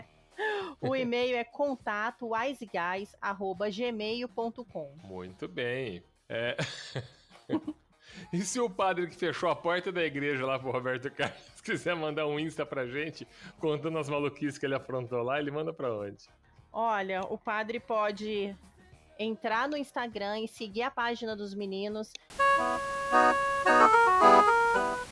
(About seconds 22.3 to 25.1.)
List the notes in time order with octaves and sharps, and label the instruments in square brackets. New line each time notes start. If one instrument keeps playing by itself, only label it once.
[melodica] C#5
B3 E4
B3 D#4 F#4
B3 D#4 F#4 C#5
A4
A#4
F#4
G3 B3 E4 G#4
A#4
G3 B3 E4 B4